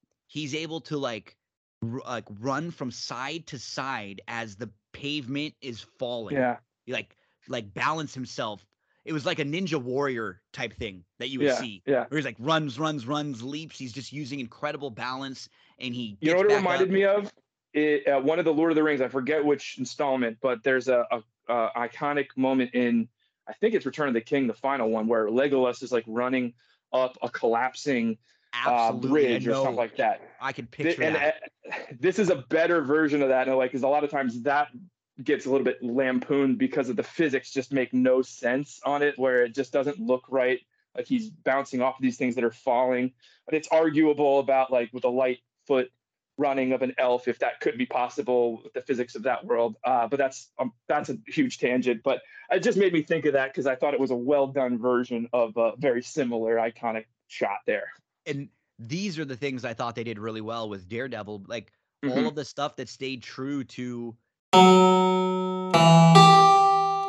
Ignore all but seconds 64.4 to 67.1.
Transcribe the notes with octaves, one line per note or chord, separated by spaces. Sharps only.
F#3
E3
G4